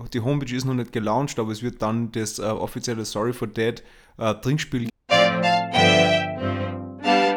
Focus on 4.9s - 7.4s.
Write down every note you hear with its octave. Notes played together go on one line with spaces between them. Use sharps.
A2 F3 C4 D5 F5
F5 A5
G2 D3 F3 B3 E5 G5
G2 F3 C4
G3 B3 D4 F5 A5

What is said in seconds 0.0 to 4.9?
die Homepage ist noch nicht gelauncht, aber es wird dann das äh, offizielle Sorry for Dead äh, Trinkspiel